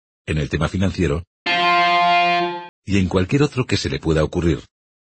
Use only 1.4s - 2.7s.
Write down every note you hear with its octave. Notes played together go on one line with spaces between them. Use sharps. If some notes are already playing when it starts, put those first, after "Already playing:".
F3 F4